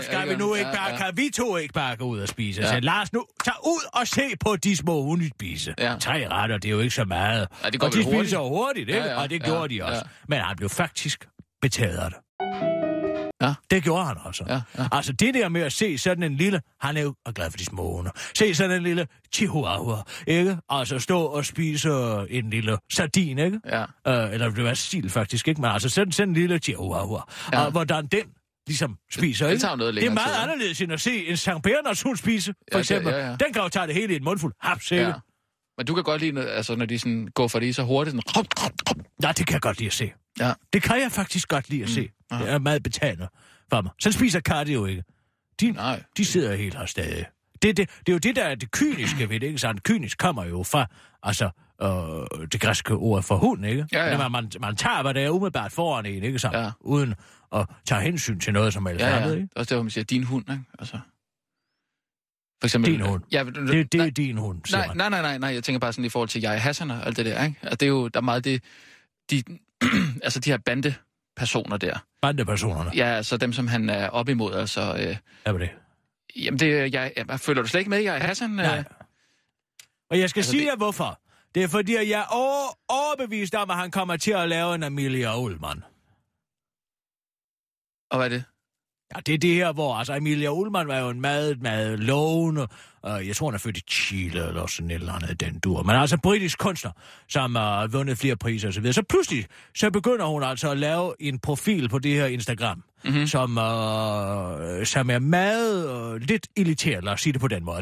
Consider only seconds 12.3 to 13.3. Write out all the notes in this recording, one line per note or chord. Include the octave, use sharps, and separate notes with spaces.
G3 F#5
E3 E5
D#4 D#5
G4 D#5